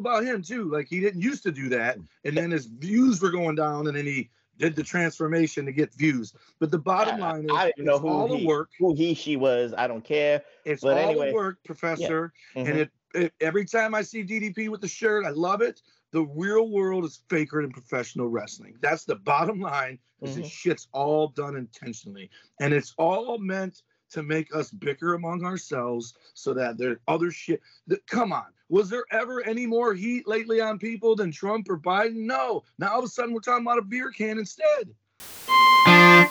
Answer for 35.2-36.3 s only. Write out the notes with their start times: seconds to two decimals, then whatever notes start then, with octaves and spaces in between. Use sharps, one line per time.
35.49 C6
35.87 F3 D4